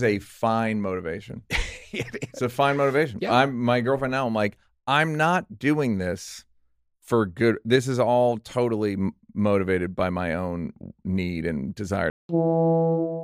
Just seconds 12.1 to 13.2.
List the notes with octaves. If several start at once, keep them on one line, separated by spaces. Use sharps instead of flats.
E3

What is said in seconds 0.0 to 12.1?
a fine motivation. It's a fine motivation. Yeah. I'm my girlfriend now. I'm like, I'm not doing this for good. This is all totally motivated by my own need and desire